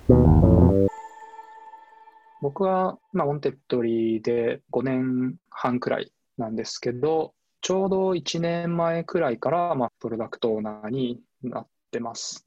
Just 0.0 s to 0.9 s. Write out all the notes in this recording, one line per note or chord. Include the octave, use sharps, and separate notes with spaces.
D#2 B2
G1 D#2
A1 F2 A2
F2 B2
G2